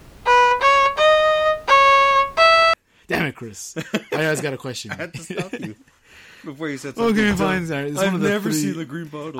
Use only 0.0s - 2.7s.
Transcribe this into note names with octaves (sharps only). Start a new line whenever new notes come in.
B4
C#5
D#5
C#5
E5